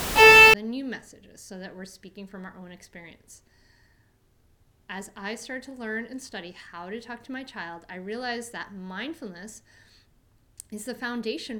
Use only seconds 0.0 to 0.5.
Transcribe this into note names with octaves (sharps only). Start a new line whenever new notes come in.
A4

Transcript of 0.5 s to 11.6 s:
than you messages so that we're speaking from our own experience. As I started to learn and study how to talk to my child, I realized that mindfulness is the foundation